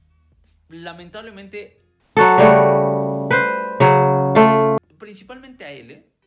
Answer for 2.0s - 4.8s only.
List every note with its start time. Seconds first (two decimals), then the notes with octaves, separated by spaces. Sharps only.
2.17 F#3 F#4 A4
2.38 C#3 G3 A3 F#4
3.31 B4 C5
3.80 C#3 F#3
4.35 A3 F4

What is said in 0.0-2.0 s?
lamentablemente,